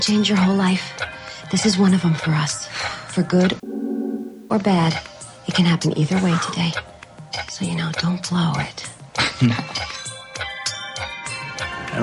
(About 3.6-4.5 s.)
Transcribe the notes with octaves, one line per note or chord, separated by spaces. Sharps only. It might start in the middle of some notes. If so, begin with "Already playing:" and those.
A3 A#3 C#4 F#4 G4